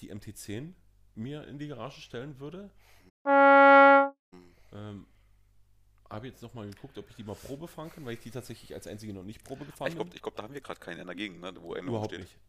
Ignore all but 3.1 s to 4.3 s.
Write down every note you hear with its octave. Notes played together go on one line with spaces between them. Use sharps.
C#4